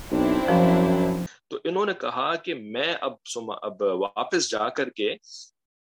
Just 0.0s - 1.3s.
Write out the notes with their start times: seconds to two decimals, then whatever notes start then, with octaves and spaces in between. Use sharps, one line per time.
0.11 B1 C4 D4 E4
0.48 F#2 F3